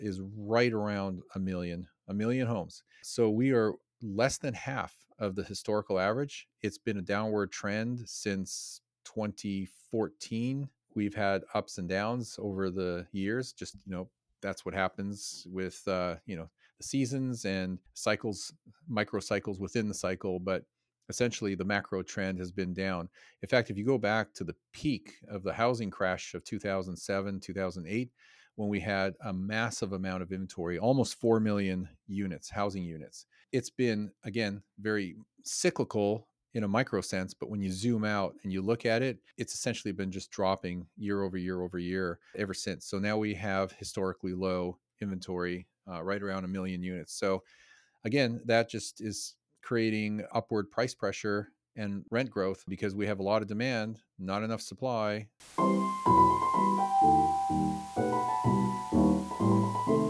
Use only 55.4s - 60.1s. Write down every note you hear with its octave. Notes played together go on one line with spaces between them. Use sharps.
E3 G3 C4 C6
E2 B2 F#3 B5
B5
C6
C6
E3 G3 B3 F#4 B5
G5
E2 D#3 A3 D#4 F#4
D#2 D#3 G3
B2 A3 D#4 G4 B4 F#5
B5
A5
C2 B2 G3 B3 F#4 B5
D#2 D#3 G3 B3 E4
B5
A2 G3 B3 C6
B5
B5
B5
C3 D#3 A3 C6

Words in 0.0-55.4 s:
is right around a million a million homes so we are less than half of the historical average. It's been a downward trend since 2014. We've had ups and downs over the years. Just you know, that's what happens with uh, you know the seasons and cycles, micro cycles within the cycle. But essentially, the macro trend has been down. In fact, if you go back to the peak of the housing crash of 2007, 2008 when we had a massive amount of inventory, almost 4 million units, housing units. It's been, again, very cyclical in a micro sense, but when you zoom out and you look at it, it's essentially been just dropping year over year over year ever since. So now we have historically low inventory, uh, right around a million units. So again, that just is creating upward price pressure and rent growth because we have a lot of demand, not enough supply,